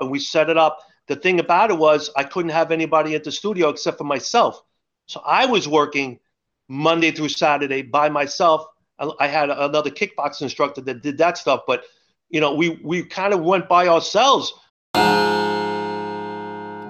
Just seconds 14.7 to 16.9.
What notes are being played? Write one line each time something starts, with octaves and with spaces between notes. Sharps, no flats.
G#2 F3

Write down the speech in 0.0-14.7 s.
And we set it up. The thing about it was I couldn't have anybody at the studio except for myself. So I was working Monday through Saturday by myself. I had another kickbox instructor that did that stuff, but you know, we we kind of went by ourselves